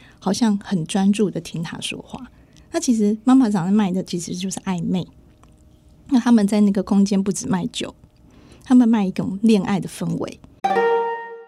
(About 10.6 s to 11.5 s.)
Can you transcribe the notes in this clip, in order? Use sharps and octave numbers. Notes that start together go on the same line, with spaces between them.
G5
D5
A#4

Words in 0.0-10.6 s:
好像很专注的听他说话。那其实妈妈长在卖的其实就是暧昧。那他们在那个空间不止卖酒，他们卖一种恋爱的氛围。